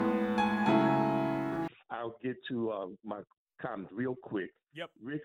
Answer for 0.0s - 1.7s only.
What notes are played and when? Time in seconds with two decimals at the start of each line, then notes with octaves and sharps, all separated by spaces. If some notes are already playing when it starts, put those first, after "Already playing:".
Already playing: A2 G#3 B3
0.38 G#5
0.66 C#3 F#3 A3 E4 G#5
1.52 E3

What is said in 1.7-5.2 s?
I'll get to uh, my comments real quick. Yep. Rick